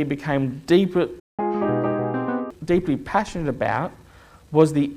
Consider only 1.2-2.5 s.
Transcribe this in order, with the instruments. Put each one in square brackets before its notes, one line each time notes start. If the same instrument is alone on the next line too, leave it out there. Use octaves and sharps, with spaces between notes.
[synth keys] G#3 [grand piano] F4 G#4
[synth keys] G#3
[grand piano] D#4 G4
[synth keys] B2
[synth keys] G#3 [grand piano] D#4 G4
[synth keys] B2
C4
B3